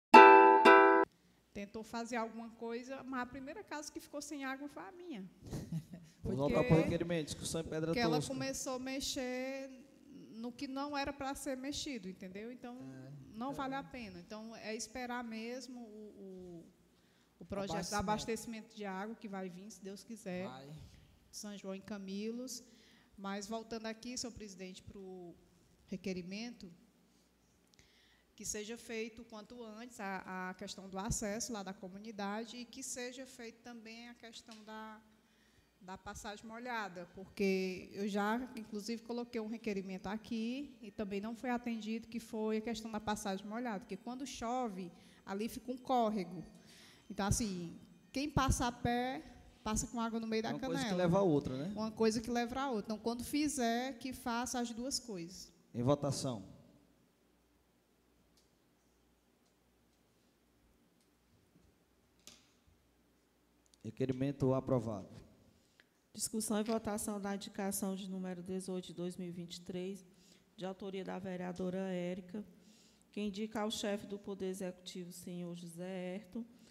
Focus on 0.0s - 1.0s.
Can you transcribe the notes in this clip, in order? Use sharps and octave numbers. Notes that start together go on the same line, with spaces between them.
E4 G4 B4 A5
E4 G4 B4